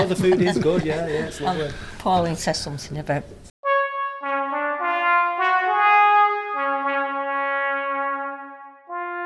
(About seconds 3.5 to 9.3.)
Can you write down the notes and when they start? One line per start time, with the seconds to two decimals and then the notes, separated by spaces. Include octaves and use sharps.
3.64 C#5
4.22 C#4
4.52 D4
4.80 F4
5.38 F#4
5.67 G#4
6.55 C#4
6.84 C#4
7.14 C#4
8.89 F4